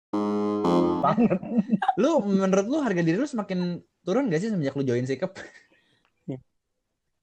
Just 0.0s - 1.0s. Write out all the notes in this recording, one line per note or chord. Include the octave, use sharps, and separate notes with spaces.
G#2
F2